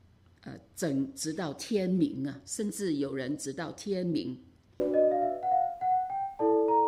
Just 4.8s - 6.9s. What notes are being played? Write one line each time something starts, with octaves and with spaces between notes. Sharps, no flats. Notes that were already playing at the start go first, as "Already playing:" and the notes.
Already playing: D4 F#4 B4 D5
D#5
F5
E5
F#5
F5
F#5
G5
E4 A4 D5 A5
A#5